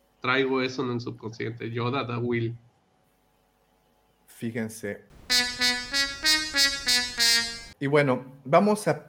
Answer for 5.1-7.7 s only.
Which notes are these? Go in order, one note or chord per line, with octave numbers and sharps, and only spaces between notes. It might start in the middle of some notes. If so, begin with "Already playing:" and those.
B3
B3
C#4
D#4
C#4
B3
A#3